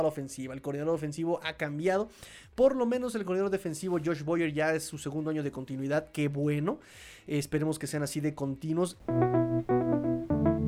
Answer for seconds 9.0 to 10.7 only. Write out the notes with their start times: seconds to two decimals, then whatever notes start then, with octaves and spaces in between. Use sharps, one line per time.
9.08 B2 B3 E4
9.22 F#4
9.34 E4
9.69 B2 B3 F#4
9.81 E4
9.92 D4
10.04 E4
10.30 E2 D3 A3 D4
10.46 E4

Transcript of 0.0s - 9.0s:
la ofensiva. El coordinador ofensivo ha cambiado. Por lo menos el coordinador defensivo Josh Boyer ya es su segundo año de continuidad. Qué bueno. esperemos que sean así de continuos.